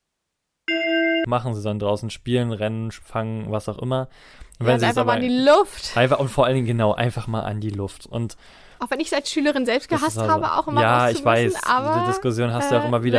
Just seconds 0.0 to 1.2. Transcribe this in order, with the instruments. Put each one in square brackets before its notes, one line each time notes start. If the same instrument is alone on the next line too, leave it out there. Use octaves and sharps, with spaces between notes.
[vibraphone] E4 E5 [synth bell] G6 C7 F7